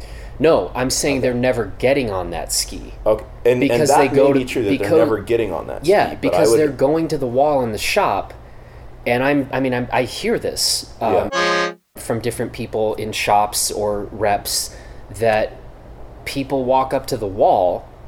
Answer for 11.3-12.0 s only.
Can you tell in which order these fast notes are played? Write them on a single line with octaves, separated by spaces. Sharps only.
C#4 F3 G#3